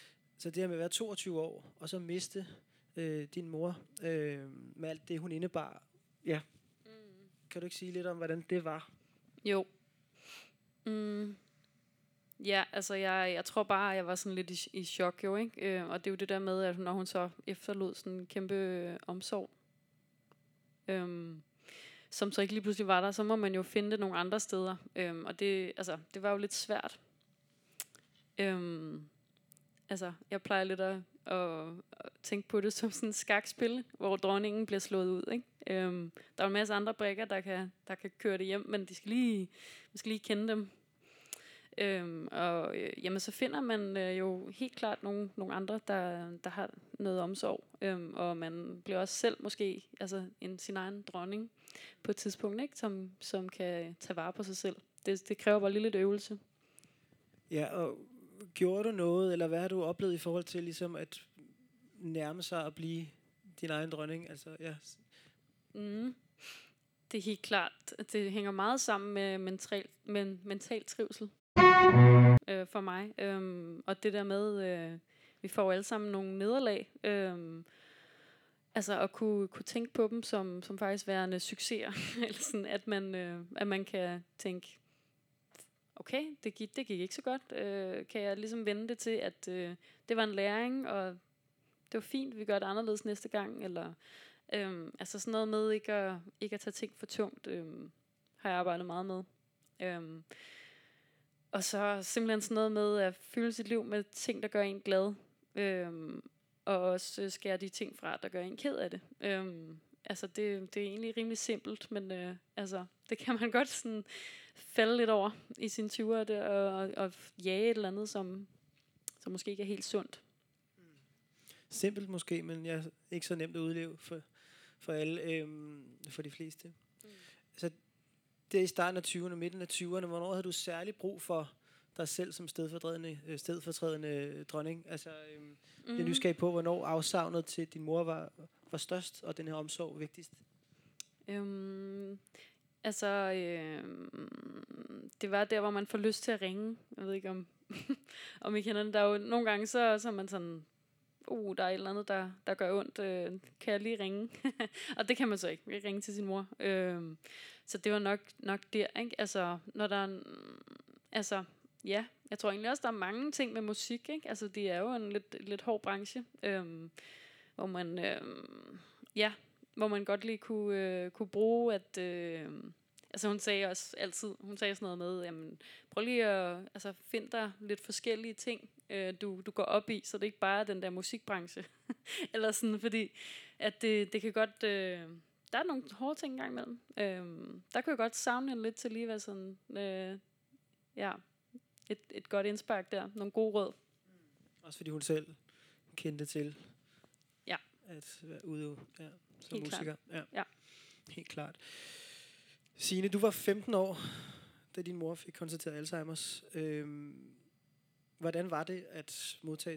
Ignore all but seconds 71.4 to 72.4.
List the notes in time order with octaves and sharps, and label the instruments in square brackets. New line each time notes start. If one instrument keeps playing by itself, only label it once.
[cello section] F#4
B2